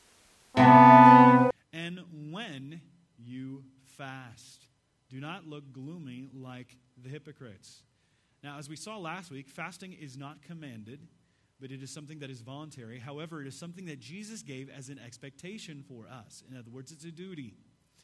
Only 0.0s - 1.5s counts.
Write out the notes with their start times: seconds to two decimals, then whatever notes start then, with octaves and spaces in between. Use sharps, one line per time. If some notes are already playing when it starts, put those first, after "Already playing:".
0.57 C3 B3 E5 A5
1.05 B4